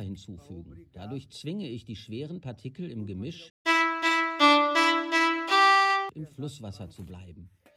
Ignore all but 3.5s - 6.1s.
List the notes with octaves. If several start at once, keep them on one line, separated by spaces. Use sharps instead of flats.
E4
E4
D4
E4
E4
G4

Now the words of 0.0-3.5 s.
hinzufügen. Dadurch zwinge ich die schweren Partikel im Gemisch